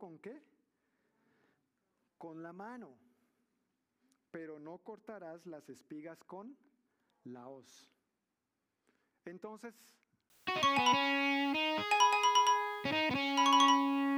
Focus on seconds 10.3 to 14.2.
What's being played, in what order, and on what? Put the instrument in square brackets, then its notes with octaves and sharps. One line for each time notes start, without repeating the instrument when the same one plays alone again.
[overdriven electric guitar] F#4
D#4
[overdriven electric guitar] C#4 [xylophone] C#6
[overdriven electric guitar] B3 [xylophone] G#5
[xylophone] B5
[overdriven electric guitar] C#4
D#4
G#4
[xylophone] G#5
B5
G#5
B5
B5
B5
[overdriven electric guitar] C#4
D#4
B3
C#4
[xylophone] B5
C#6
B5
C#6
B5